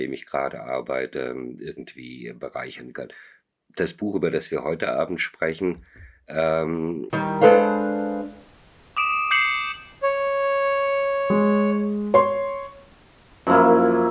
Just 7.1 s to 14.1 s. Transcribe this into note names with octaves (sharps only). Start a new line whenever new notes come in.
D#3 G3
G#3 D4 A4 B4 C5 F5
D6 D#6 D7 E7
D6 G6 C7 C#7 F#7
C#5
G#3
C#5 C6
F#2 F3 A#3 E4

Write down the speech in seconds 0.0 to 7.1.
dem ich gerade arbeite, irgendwie bereichern kann das Buch, über das wir heute Abend sprechen, ähm,